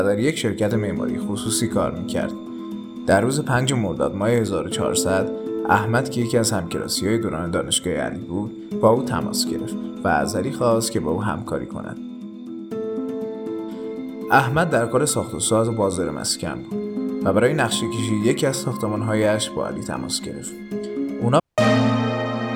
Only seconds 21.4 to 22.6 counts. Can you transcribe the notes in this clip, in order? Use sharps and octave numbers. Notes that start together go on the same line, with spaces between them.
A#2 A3 C4 D#5